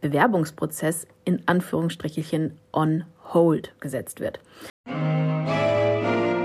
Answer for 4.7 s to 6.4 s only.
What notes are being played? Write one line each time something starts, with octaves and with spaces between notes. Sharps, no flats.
D#3 C4
A2 E4 G#4 D5 E5
F3 A#3 C4 D4 F4 A#4